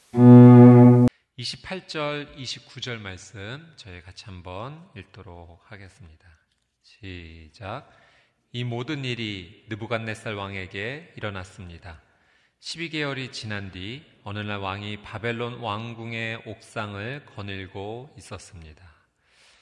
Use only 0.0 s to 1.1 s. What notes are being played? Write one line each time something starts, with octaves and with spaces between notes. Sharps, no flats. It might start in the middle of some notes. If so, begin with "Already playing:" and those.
B2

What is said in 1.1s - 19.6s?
28절, 29절 말씀 저희 같이 한번 읽도록 하겠습니다. 시작. 이 모든 일이 느부갓네살 왕에게 일어났습니다. 12개월이 지난 뒤 어느 날 왕이 바벨론 왕궁의 옥상을 거닐고 있었습니다.